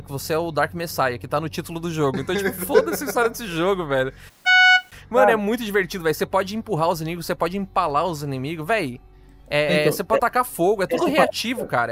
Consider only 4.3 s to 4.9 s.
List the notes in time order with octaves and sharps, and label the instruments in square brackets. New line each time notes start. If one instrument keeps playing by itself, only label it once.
[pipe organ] F#5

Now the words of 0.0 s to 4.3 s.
Que você é o Dark Messiah, que tá no título do jogo. Então, tipo, foda-se a história desse jogo, velho.